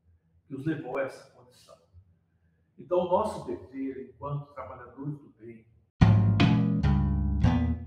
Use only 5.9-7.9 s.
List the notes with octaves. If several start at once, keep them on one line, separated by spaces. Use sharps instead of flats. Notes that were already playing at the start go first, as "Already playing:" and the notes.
A1 G#2 F3 F#3
A#2 E3 G#3 C#4
C#2 G2 C#3
E2 A#2 B3